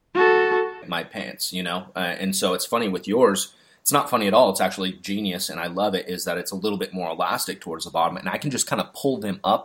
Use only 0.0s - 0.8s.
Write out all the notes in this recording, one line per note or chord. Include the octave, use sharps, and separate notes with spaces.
F#4 A4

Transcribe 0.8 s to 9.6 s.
my pants, you know, uh, and so it's funny with yours it's not funny at all. It's actually genius, and I love it. Is that it's a little bit more elastic towards the bottom, and I can just kind of pull them up